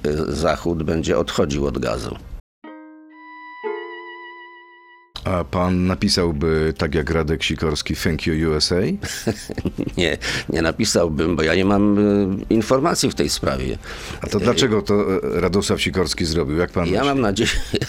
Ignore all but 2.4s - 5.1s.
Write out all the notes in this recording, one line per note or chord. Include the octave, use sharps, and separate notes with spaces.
D#4 C5
B5
F4 G#4 A4